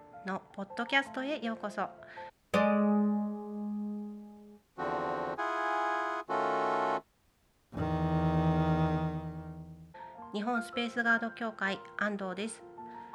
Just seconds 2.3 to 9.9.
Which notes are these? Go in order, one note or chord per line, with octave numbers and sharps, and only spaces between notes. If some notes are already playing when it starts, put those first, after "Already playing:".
G#3 D5 D#5
E2 D3 F3 C4 F#4
E4 F4 G#4 F#5 G#5
D#3 A3 C#4 F4 F#4 A4
E2 D#3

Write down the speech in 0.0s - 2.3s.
のポッドキャストへようこそ。